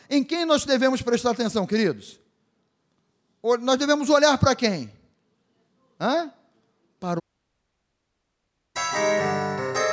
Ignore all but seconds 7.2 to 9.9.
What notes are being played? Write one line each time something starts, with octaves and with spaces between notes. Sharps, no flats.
C#5 E5 F5 G5 B5
G#3 D#4 G4 B5
G2 D3
C3
C4 G#4 A4 D5 D#5 G5